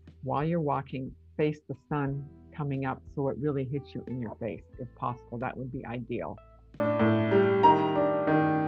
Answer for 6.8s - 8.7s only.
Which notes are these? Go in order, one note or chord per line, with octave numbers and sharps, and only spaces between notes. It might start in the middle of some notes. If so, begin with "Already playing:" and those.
Already playing: A2 D4
A2
G3
D#3 A#5
D4
D#3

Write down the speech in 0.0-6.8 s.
while you're walking face the sun coming up so it really hits you in your face if possible that would be ideal